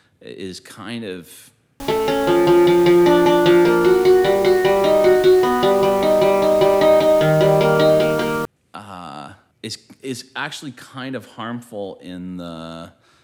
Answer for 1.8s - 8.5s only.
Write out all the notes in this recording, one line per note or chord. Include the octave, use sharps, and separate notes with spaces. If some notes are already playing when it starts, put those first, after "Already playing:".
Already playing: C#4
A3
C#4
F3
F3
F3
F3
D4
D4
F3
A#3
F#4
F#4
G3
F#4
G3
D#4
F#4
F#4
B3
G3
G3
D#4
G3
D#4
G3
D#4
D#4
D#3
G3
A#3
D#4
A#3
A#3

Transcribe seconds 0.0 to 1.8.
is kind of